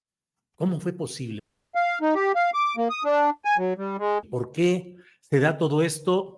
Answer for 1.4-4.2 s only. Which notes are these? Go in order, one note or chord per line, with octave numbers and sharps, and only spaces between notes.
F5
D#4
G4
F5
D6
A#3
D#6
D4
G#5
F#3
G3
G#3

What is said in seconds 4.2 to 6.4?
¿Por qué se da todo esto?